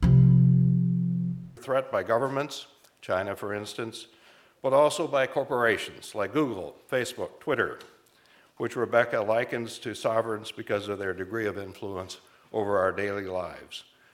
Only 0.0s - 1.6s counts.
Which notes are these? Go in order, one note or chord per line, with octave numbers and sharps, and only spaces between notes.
C3 F3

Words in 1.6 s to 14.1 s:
threat by governments, China for instance, but also by corporations like Google, Facebook, Twitter, which Rebecca likens to sovereigns because of their degree of influence over our daily lives.